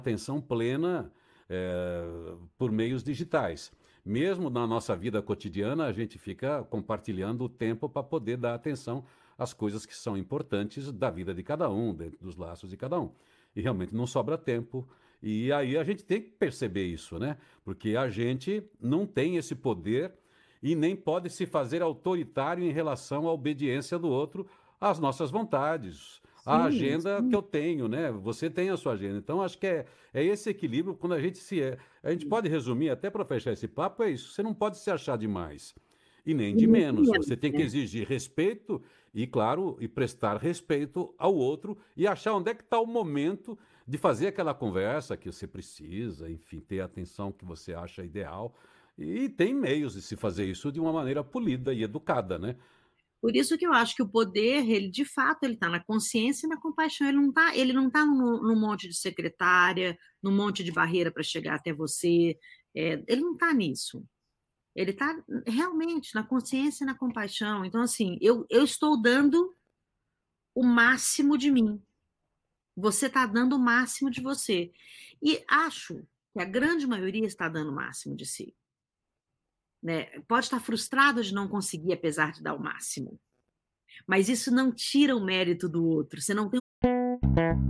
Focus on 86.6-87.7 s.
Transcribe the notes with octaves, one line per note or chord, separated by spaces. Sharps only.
B3
C2
E3
C2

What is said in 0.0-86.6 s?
atenção plena é, por meios digitais. Mesmo na nossa vida cotidiana, a gente fica compartilhando o tempo para poder dar atenção às coisas que são importantes da vida de cada um, dentro dos laços de cada um. E realmente não sobra tempo. E aí a gente tem que perceber isso, né? Porque a gente não tem esse poder e nem pode se fazer autoritário em relação à obediência do outro às nossas vontades, a agenda sim. que eu tenho, né? Você tem a sua agenda. Então, acho que é, é esse equilíbrio quando a gente se. É, a gente pode resumir, até para fechar esse papo, é isso. Você não pode se achar demais e nem de menos. Você tem que exigir respeito e, claro, e prestar respeito ao outro e achar onde é que está o momento de fazer aquela conversa que você precisa, enfim, ter a atenção que você acha ideal. E tem meios de se fazer isso de uma maneira polida e educada, né? Por isso que eu acho que o poder, ele de fato, ele está na consciência e na compaixão. Ele não está, ele não tá num, num, monte de secretária, num monte de barreira para chegar até você. É, ele não está nisso. Ele está realmente na consciência e na compaixão. Então, assim, eu, eu estou dando o máximo de mim. Você está dando o máximo de você. E acho que a grande maioria está dando o máximo de si. Né? Pode estar frustrado de não conseguir, apesar de dar o máximo. Mas isso não tira o mérito do outro. Você não tem